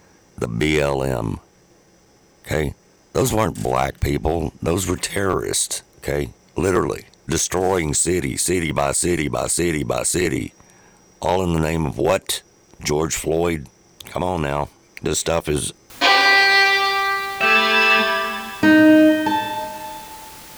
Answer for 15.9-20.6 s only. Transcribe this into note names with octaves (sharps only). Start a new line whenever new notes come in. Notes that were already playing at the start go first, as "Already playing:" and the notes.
G4
A3 G4 E5 B5 G#6 A6
D#4
A5